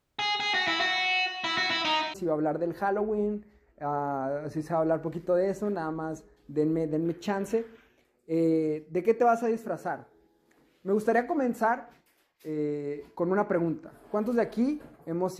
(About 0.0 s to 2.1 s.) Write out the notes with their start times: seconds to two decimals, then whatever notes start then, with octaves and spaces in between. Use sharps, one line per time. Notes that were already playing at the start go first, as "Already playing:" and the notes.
0.19 G#4
0.40 G#4
0.54 F#4
0.68 E4
0.80 F#4
1.44 E4
1.58 F#4
1.71 E4
1.85 D#4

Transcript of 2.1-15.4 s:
si iba a hablar del Halloween, Uh, así se va a hablar poquito de eso, nada más denme, denme chance. Eh, ¿De qué te vas a disfrazar? Me gustaría comenzar eh, con una pregunta. ¿Cuántos de aquí hemos